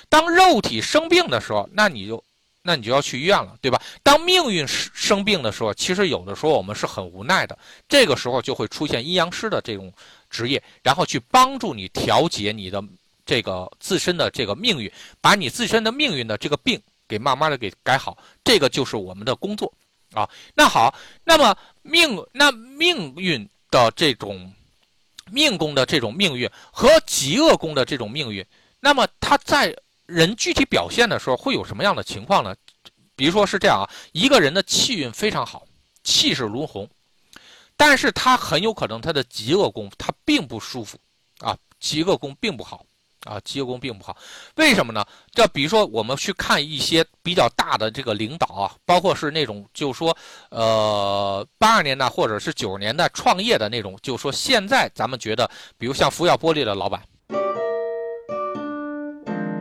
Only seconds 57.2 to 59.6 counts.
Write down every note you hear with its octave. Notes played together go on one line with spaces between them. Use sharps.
C#4 F#4 G4 D5
A#4 E5
F#4 D5
D4
D#3 F3 G#3 C4 D4